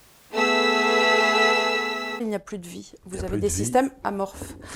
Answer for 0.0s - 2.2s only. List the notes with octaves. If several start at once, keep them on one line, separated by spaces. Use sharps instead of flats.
A3 B3 G#4 E6 B6